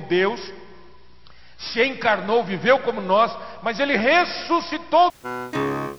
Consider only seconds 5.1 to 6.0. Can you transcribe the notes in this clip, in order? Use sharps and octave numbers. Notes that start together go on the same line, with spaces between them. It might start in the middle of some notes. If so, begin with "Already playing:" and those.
B2
C#2 C#3 D#4